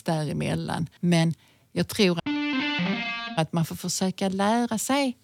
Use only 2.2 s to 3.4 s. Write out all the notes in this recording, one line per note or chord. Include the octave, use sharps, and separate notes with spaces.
D4
C4
D4
F3
G3
A#3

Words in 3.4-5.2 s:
att man får försöka lära sig